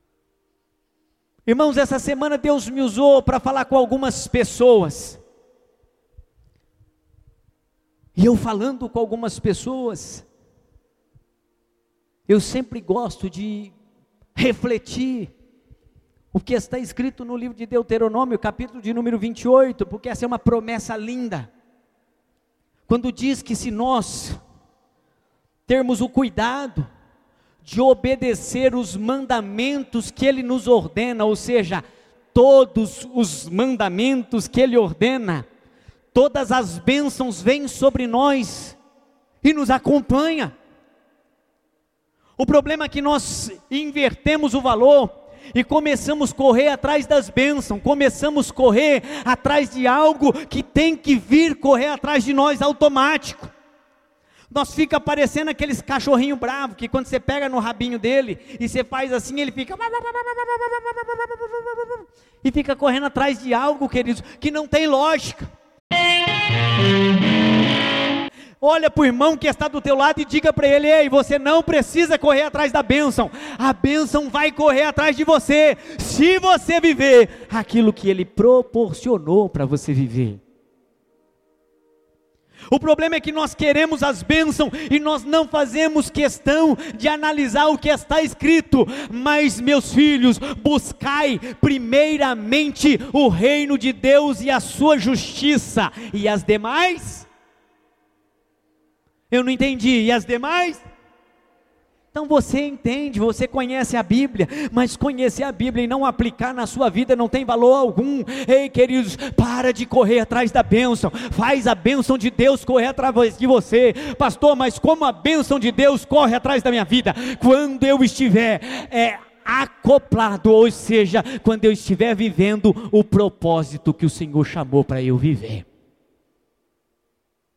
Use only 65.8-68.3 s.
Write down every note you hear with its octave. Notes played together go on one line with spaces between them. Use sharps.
F4
G#4
A#2
G3
A3 D#4
C#4 E4